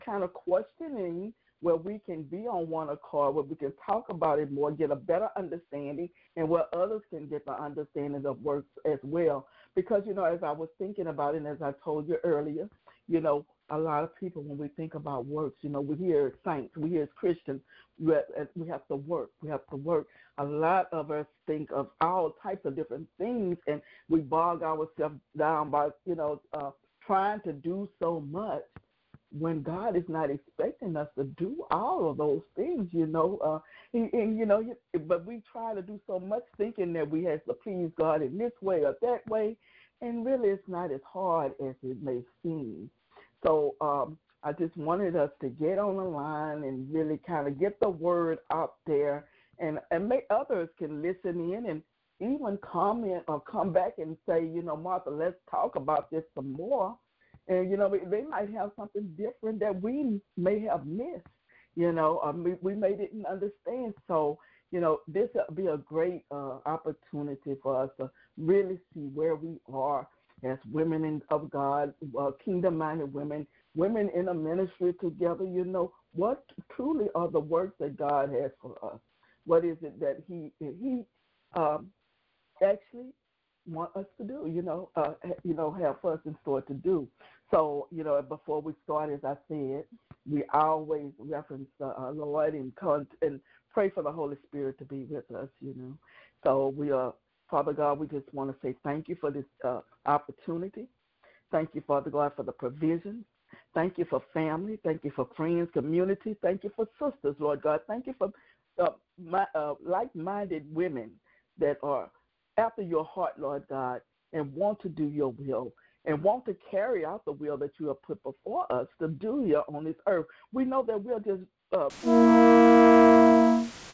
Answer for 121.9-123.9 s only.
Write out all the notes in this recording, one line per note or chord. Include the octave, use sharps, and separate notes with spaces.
A#3 E4